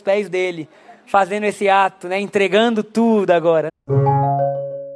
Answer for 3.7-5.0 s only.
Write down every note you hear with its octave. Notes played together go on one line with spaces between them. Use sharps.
C#3 G#4
G#5
F5
C#5
C#5
C#5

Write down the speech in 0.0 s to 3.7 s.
pés dele, fazendo esse ato, né, entregando tudo agora.